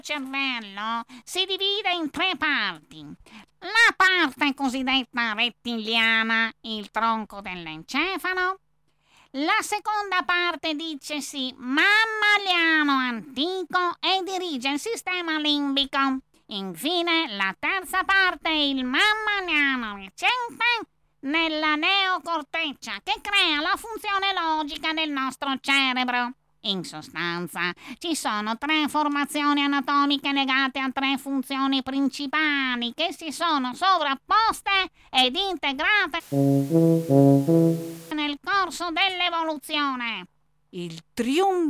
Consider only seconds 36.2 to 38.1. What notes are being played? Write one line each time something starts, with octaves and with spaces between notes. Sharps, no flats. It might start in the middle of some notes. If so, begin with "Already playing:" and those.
C#3
E3
C#3
E3